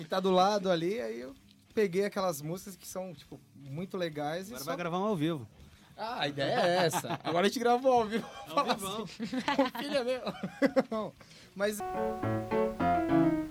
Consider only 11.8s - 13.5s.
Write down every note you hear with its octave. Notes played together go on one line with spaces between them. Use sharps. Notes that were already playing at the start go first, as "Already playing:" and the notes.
Already playing: F#4
F#3 A3
A2
F#3 A3
F2 F4
E4
C#3 E3 E4
D#4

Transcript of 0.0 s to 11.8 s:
tá do lado ali, aí eu peguei aquelas músicas que são, tipo, muito legais e Agora só... vai gravar um ao vivo. Ah, a ideia é essa. Agora a gente gravou ao vivo. Fala vivão. assim, é meu. Mas